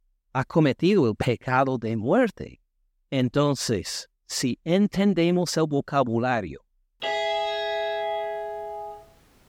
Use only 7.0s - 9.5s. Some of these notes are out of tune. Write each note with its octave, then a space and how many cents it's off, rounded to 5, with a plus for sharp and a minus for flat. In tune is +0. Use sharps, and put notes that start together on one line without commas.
G#4 +0 E5 +0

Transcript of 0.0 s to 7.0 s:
ha cometido el pecado de muerte. Entonces, si entendemos el vocabulario,